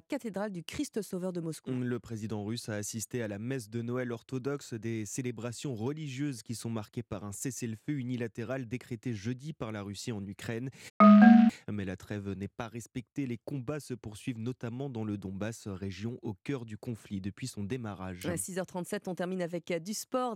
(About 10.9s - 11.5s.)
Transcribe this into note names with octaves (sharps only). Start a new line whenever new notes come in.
G#3
A#3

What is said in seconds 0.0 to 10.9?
cathédrale du Christ Sauveur de Moscou. Le président russe a assisté à la messe de Noël orthodoxe, des célébrations religieuses qui sont marquées par un cessez-le-feu unilatéral décrété jeudi par la Russie en Ukraine.